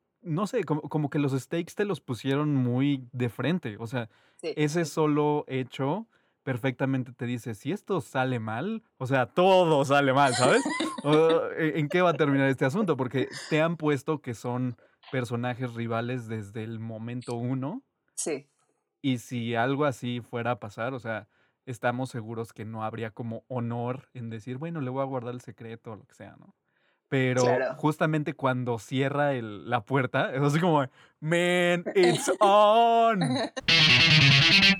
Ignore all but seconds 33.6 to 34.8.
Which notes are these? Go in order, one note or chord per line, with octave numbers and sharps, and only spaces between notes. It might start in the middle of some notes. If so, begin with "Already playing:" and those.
E3
D#3
B2
E3
D#3
C#3
C#3
E3
G3
G3